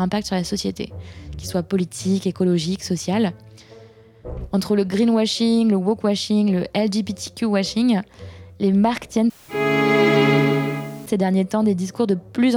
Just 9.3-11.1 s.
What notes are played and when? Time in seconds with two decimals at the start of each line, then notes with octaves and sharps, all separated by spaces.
9.51 D3 A3 C#4 E4 G#4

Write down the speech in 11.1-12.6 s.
ces derniers temps des discours de plus